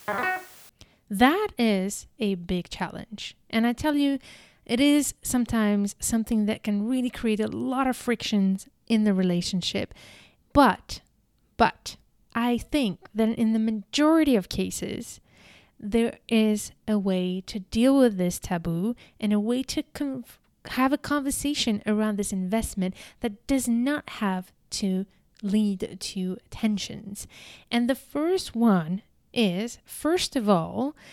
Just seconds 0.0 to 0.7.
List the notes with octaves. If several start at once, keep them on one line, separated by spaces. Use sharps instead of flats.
G#3
G3
B3
F#4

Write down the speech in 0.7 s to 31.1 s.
That is a big challenge. And I tell you, it is sometimes something that can really create a lot of frictions in the relationship. But, but, I think that in the majority of cases, there is a way to deal with this taboo and a way to have a conversation around this investment that does not have to lead to tensions. And the first one is first of all,